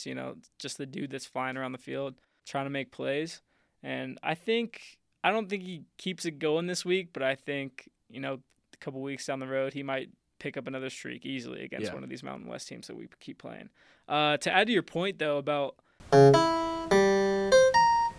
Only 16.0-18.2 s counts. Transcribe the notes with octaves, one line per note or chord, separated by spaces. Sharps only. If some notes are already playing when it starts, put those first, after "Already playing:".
C#3
E4
G3
C5
A#5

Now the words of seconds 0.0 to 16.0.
You know, just the dude that's flying around the field trying to make plays. And I think I don't think he keeps it going this week, but I think you know a couple weeks down the road he might pick up another streak easily against Yeah. one of these Mountain West teams that we keep playing. Uh, to add to your point though about